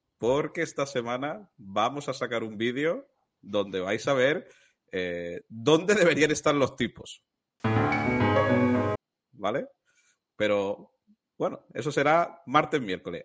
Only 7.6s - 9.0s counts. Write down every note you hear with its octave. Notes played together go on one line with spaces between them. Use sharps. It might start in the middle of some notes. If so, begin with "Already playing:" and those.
A2
D2
C#7
B2
G#2
C#5
B2
G#2